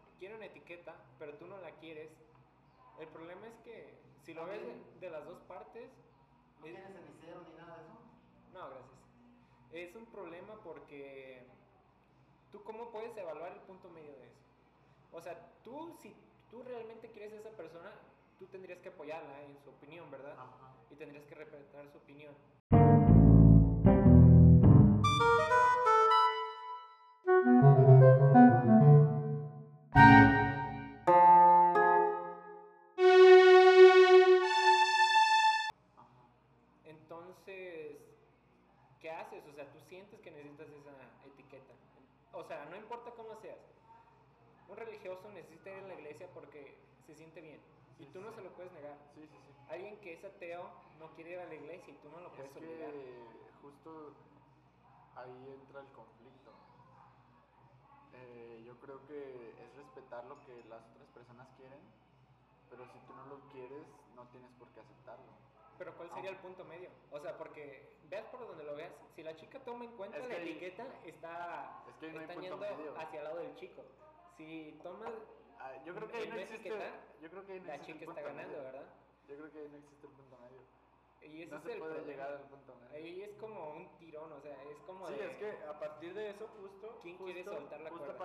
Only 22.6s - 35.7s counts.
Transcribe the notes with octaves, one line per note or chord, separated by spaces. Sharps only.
G#2 D3 A#3
A1 D2
A#1 G3 C4
E2 B2
B1 G#2 D3
D6
A#4
D#5
B4
A4
B5
F#4
B3
C#3
C3
C3
C5
C#3
B3
A#2
A3
D3
B1 A2 C#3 A3 F#5 G5 A#5
F3
G#4
F#4
A5